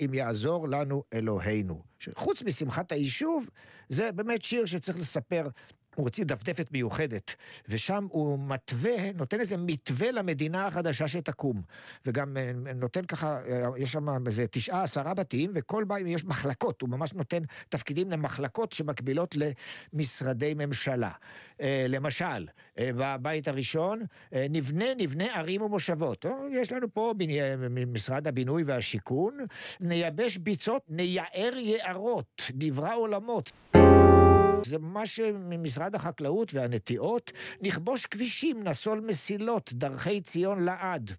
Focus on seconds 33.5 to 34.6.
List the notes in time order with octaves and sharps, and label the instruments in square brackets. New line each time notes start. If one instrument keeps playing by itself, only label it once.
[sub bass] F2 [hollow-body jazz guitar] F3 C#4 [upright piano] G#3 [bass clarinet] G4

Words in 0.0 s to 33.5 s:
"אם יעזור לנו אלוהינו". חוץ משמחת היישוב, זה באמת שיר שצריך לספר הוא הוציא דפדפת מיוחדת, ושם הוא מתווה, נותן איזה מתווה למדינה החדשה שתקום. וגם אה, נותן ככה, אה, יש שם איזה תשעה, עשרה בתים, וכל בית יש מחלקות, הוא ממש נותן תפקידים למחלקות שמקבילות למשרדי ממשלה. אה, למשל, בבית הראשון, נבנה, נבנה ערים ומושבות. יש לנו פה בני- משרד הבינוי והשיכון, נייבש ביצות, נייער יערות, נברא עולמות,